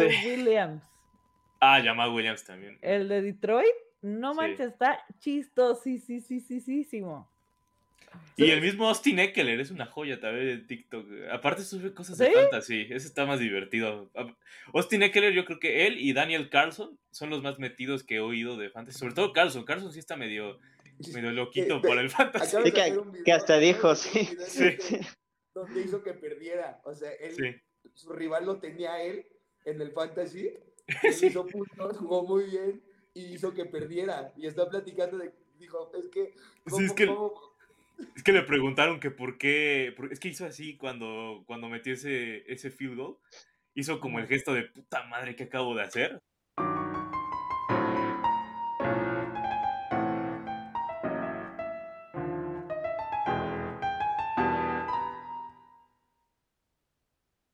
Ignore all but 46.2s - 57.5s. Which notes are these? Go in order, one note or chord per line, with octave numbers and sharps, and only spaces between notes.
G2 D#3 F#3 D6
C#6
C#6
C6
B5
C6
A#1 A2 F#3 A3 C4 B5
B5
A#5
B1 A2 F3 A3 C#4
G#5
G5
G#5
G5
B1 A2 E3 A3 C4 F#5
G5
A#5
E5
A1 A2 F#3 A#3 D#5
E5
E5
D#2 D3 F3
D#5
E5
A5
G#5
F1 E2 B2 G#3 G5
G5
G#5
A5
E1 E2 B2 G3 B3 A5
B5
A#5